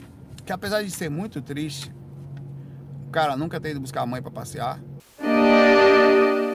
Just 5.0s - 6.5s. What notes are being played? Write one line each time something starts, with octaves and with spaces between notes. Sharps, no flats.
A#3 D4 G4 D5 D#5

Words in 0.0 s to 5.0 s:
que apesar de ser muito triste, o cara nunca ter ido buscar a mãe para passear,